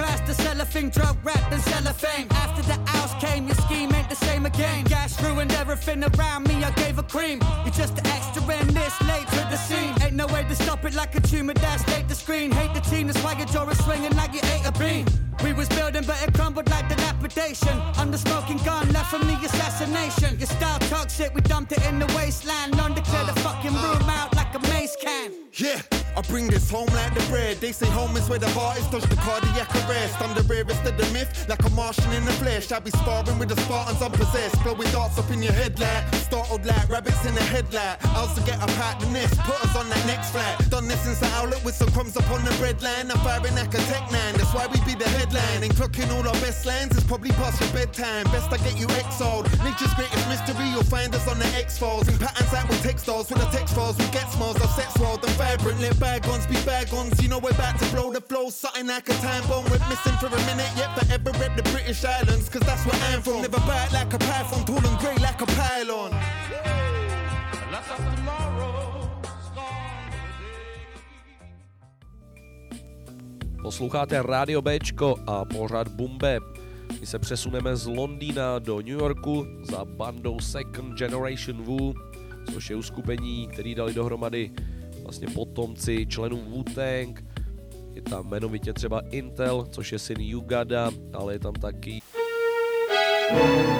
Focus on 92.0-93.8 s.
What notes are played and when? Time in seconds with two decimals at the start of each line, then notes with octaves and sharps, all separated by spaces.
92.16 A#4
92.90 G#4 E5 F#5 G#5
93.31 D2 B2 D#3 C#4 B4 A5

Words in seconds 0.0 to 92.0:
class to a thing, drug rap and cellophane. After the hours came, your scheme ain't the same again. Gas ruined everything around me, I gave a cream. You're just an extra in this late to the scene. Ain't no way to stop it like a tumor that's late the screen. Hate the team, that's why your jaw is swinging like you ate a bean. We was building, but it crumbled like dilapidation. the smoking gun, left from the assassination. Your style toxic, we dumped it in the wasteland. To clear the fucking room out like a mace can. Yeah, I bring this home like the bread. They say home is where the heart is, dodge the cardiac arrest. I'm the rarest of the myth, like a Martian in the flesh. I be sparring with the Spartans unpossessed, blowing darts up in your head like startled like rabbits in the headlight. I also get up out the nest, put us on that next flight. Done this since the outlet with some crumbs upon the bread line. I'm firing like a tech nine, that's why we be the headline. And clocking all our best lines is probably past your bedtime. Best I get you exiled. Nature's greatest mystery, you'll find us on the X Files. In patterns out with textiles, with the text files, we get smiles. Our sex world and vibrant, let bygones be bygones. You know we're about to blow the flow, something like a time bomb. We're missing for a minute, yet forever rep the British Islands, cause that's where I'm from. Never bite like a python, tall and grey like a pylon. Posloucháte Radio Bčko a pořad Bumbe. My se přesuneme z Londýna do New Yorku za bandou Second Generation Wu, což je uskupení, který dali dohromady vlastně potomci členů Wu-Tang. Je tam jmenovitě třeba Intel, což je syn Yugada, ale je tam taky